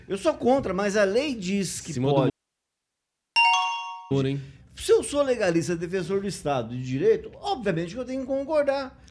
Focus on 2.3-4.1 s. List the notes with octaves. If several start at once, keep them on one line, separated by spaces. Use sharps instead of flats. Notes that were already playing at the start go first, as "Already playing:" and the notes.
A#5
F#5
C#6
A#5